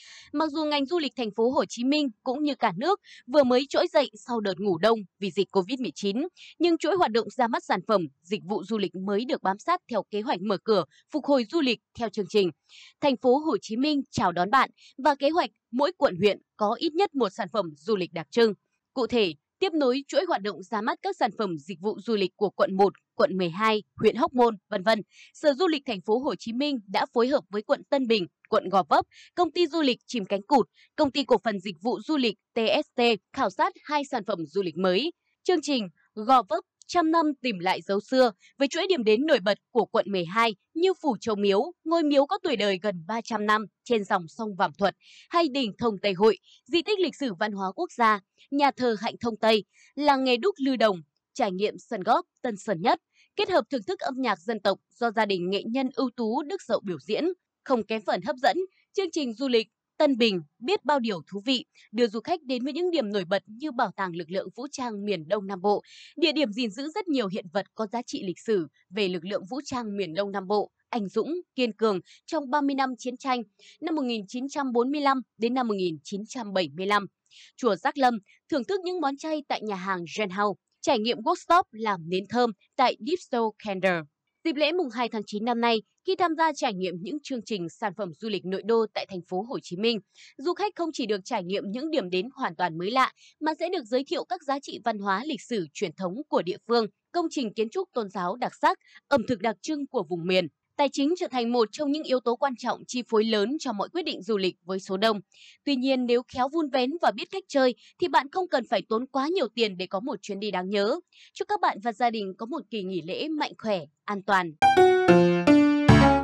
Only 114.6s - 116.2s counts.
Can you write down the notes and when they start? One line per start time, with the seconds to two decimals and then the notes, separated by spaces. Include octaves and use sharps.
114.62 G5
114.77 F#4
115.08 F3
115.47 D4
115.88 D2
116.01 C#4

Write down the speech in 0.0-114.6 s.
Mặc dù ngành du lịch thành phố Hồ Chí Minh cũng như cả nước vừa mới trỗi dậy sau đợt ngủ đông vì dịch Covid-19, nhưng chuỗi hoạt động ra mắt sản phẩm, dịch vụ du lịch mới được bám sát theo kế hoạch mở cửa, phục hồi du lịch theo chương trình. Thành phố Hồ Chí Minh chào đón bạn và kế hoạch mỗi quận huyện có ít nhất một sản phẩm du lịch đặc trưng. Cụ thể, tiếp nối chuỗi hoạt động ra mắt các sản phẩm dịch vụ du lịch của quận 1, quận 12, huyện Hóc Môn, vân vân. Sở Du lịch thành phố Hồ Chí Minh đã phối hợp với quận Tân Bình, quận Gò Vấp, công ty du lịch Chìm Cánh Cụt, công ty cổ phần dịch vụ du lịch TST khảo sát hai sản phẩm du lịch mới. Chương trình Gò Vấp trăm năm tìm lại dấu xưa với chuỗi điểm đến nổi bật của quận 12 như Phủ Châu Miếu, ngôi miếu có tuổi đời gần 300 năm trên dòng sông Vàm Thuật, hay đỉnh Thông Tây Hội, di tích lịch sử văn hóa quốc gia, nhà thờ Hạnh Thông Tây, làng nghề đúc Lư Đồng, trải nghiệm sân góp Tân Sơn Nhất, kết hợp thưởng thức âm nhạc dân tộc do gia đình nghệ nhân ưu tú Đức Dậu biểu diễn. Không kém phần hấp dẫn, chương trình du lịch Tân Bình biết bao điều thú vị, đưa du khách đến với những điểm nổi bật như Bảo tàng lực lượng vũ trang miền Đông Nam Bộ, địa điểm gìn giữ rất nhiều hiện vật có giá trị lịch sử về lực lượng vũ trang miền Đông Nam Bộ, anh dũng, kiên cường trong 30 năm chiến tranh, năm 1945 đến năm 1975. Chùa Giác Lâm thưởng thức những món chay tại nhà hàng Gen House, trải nghiệm workshop làm nến thơm tại Deep Soul Candle. Dịp lễ mùng 2 tháng 9 năm nay, khi tham gia trải nghiệm những chương trình sản phẩm du lịch nội đô tại thành phố Hồ Chí Minh, du khách không chỉ được trải nghiệm những điểm đến hoàn toàn mới lạ mà sẽ được giới thiệu các giá trị văn hóa lịch sử truyền thống của địa phương, công trình kiến trúc tôn giáo đặc sắc, ẩm thực đặc trưng của vùng miền. Tài chính trở thành một trong những yếu tố quan trọng chi phối lớn cho mọi quyết định du lịch với số đông. Tuy nhiên nếu khéo vun vén và biết cách chơi thì bạn không cần phải tốn quá nhiều tiền để có một chuyến đi đáng nhớ. Chúc các bạn và gia đình có một kỳ nghỉ lễ mạnh khỏe, an toàn